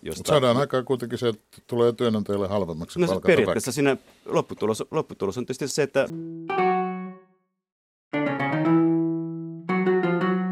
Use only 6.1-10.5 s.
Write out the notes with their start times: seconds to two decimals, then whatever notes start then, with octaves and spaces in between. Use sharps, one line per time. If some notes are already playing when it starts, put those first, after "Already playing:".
Already playing: E3
6.50 G4
6.58 F#3 F#4
8.13 D3 D4
8.26 C#3 C#4
8.39 C#3 C#4
8.52 D#3 D#4
8.65 E3 E4
9.69 F#3 F#4
9.86 F#3 F#4
10.03 F3 F4
10.21 F#3 F#4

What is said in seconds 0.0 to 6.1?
Josta... Saadaan aikaan kuitenkin se, että tulee työnantajalle halvemmaksi no, periaatteessa siinä lopputulos, lopputulos on tietysti se, että...